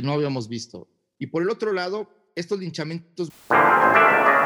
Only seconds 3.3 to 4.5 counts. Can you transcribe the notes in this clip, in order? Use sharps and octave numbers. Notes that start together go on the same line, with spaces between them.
A#2 D3 E3 F3 G3 A#3
C4
A1 C5 G#5
A3 A#3 D4 D5 E5
C#2
C#3 G#4 D5 A#5